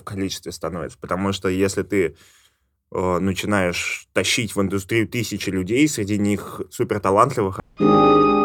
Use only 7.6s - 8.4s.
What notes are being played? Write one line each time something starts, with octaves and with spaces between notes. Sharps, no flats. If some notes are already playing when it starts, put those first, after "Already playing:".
G#1 D4 G4 G#4 D#6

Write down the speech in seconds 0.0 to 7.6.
количестве становится, потому что если ты э, начинаешь тащить в индустрию тысячи людей, среди них суперталантливых